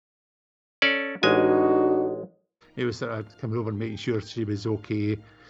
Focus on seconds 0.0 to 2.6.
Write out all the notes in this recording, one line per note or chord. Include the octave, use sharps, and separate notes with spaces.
C#4 A4 D5
A1 G#3 D4 D#4 F#4 G#5